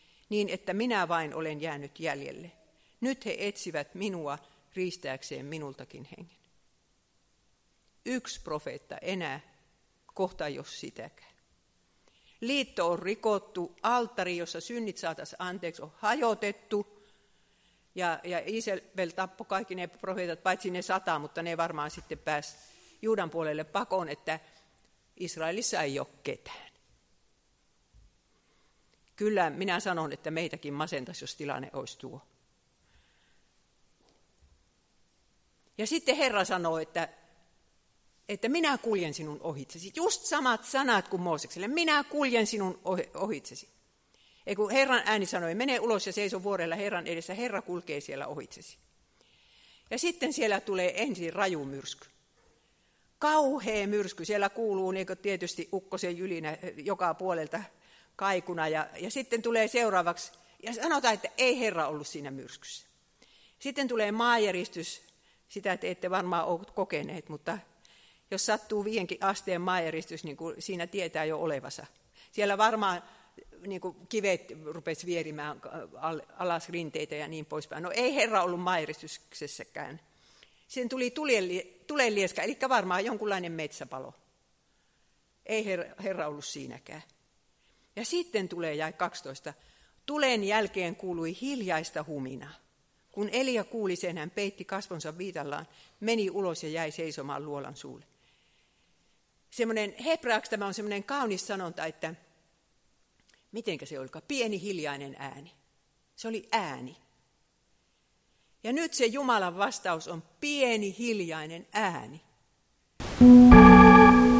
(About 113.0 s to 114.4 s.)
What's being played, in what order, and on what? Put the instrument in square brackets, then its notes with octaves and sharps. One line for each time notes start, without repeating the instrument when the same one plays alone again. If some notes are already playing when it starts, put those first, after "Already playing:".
[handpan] B3
[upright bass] F#3 [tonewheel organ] A4 G#5 D6